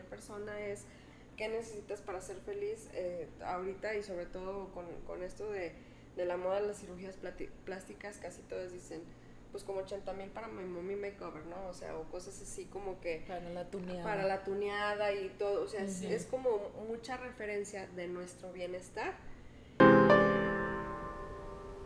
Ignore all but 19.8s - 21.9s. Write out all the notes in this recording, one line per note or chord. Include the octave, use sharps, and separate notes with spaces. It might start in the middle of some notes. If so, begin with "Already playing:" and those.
Already playing: C3 E3 G#3 C5
D5